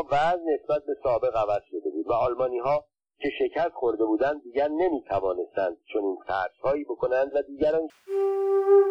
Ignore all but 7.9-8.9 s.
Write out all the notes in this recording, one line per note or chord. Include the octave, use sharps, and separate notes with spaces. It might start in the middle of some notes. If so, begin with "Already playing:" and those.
G4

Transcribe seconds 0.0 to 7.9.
بعض نسبت به سابق عوض شده بود و آلمانی ها که شکست خورده بودند دیگر نمی توانستند چنین هایی بکنند و دیگران